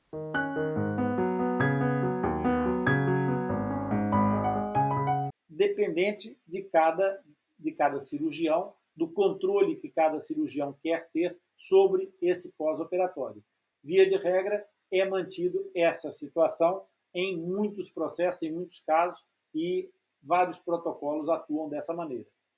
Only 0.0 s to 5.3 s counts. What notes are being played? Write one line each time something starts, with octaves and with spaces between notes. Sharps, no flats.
D#3
C#4 F#6
D#3
G#2
B3
F#3
B3
C#3 G#6
B3
F#3
D#2
B3
F#3
C#3 G#6
F#3
B3
G#1
C#4
G#2
G#1 B5
G#3
F#5
G#3
C#3 G#5
B5
C#3
F#5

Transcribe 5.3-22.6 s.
dependente de cada, de cada cirurgião, do controle que cada cirurgião quer ter sobre esse pós-operatório. Via de regra, é mantido essa situação em muitos processos, em muitos casos, e vários protocolos atuam dessa maneira.